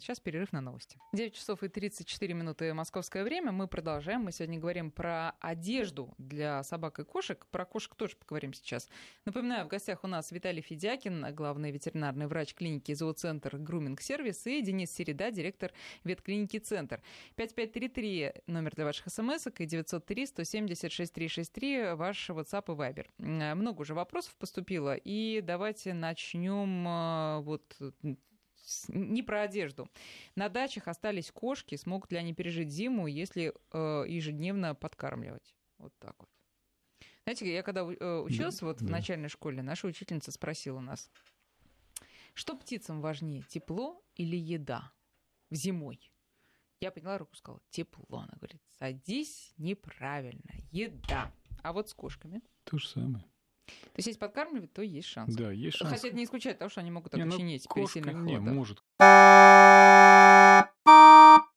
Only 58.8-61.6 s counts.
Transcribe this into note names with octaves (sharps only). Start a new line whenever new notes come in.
G3 D5 F#5 G#5
D#4 D6